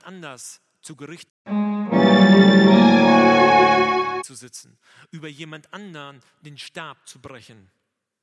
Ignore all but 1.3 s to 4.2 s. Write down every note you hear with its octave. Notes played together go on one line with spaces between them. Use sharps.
G#3
A#2 E3 F#3 G3 A#3 C#4 A6
D2 A2
A#3 A#4 G#5
F#4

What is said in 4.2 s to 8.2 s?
zu sitzen, über jemand anderen den Stab zu brechen.